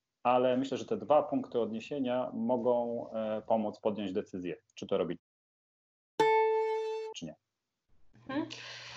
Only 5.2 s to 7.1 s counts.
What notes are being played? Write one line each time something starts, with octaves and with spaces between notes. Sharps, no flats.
A4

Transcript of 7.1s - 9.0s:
czy nie. Mhm.